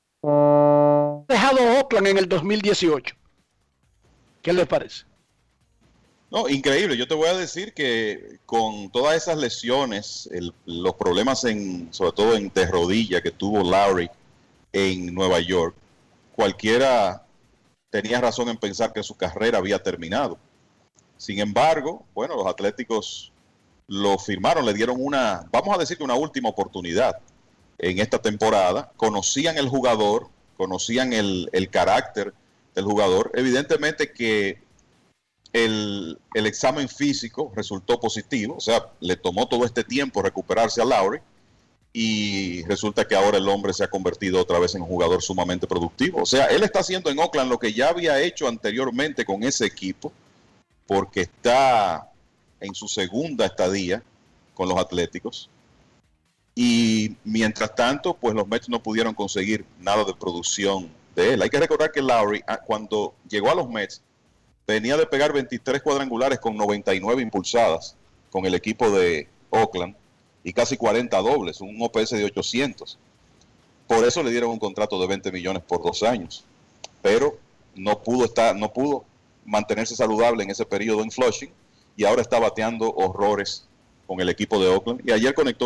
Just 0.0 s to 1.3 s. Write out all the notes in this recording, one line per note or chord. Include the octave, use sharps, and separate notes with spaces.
D3